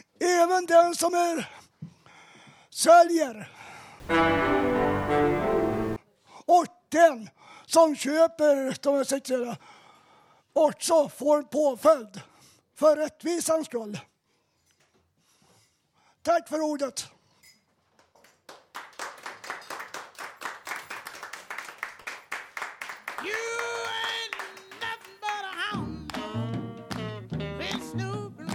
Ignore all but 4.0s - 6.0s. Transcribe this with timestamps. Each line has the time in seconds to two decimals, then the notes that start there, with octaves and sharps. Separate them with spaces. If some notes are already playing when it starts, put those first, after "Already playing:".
4.09 G2 E3
4.26 D4
4.41 C3 D4
4.58 B3
4.74 G2 D3
4.91 G2
5.07 D3 F3
5.23 F3
5.40 C3 A3
5.56 A2
5.73 A2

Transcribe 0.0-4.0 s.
Även den som är säljer